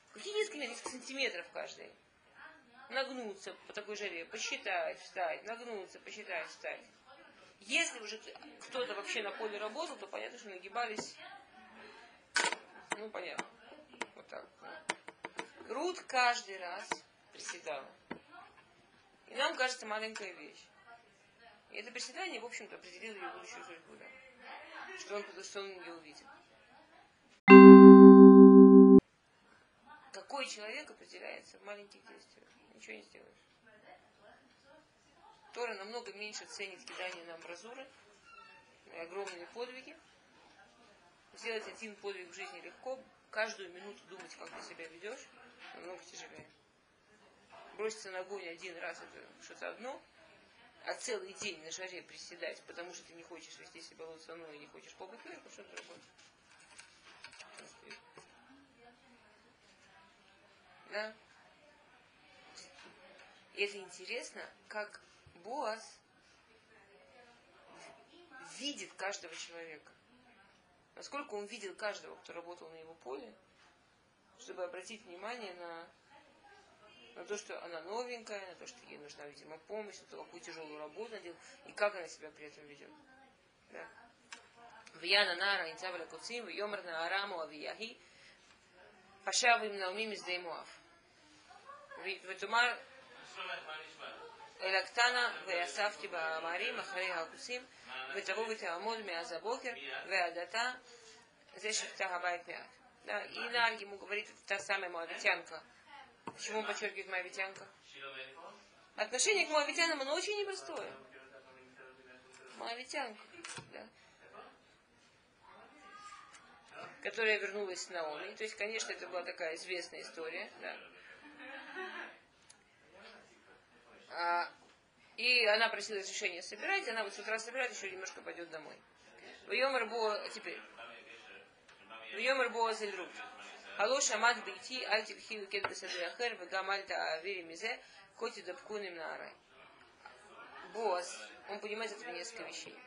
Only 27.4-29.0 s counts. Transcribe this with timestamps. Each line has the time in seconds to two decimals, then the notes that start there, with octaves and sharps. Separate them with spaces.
27.48 G3 C4 G4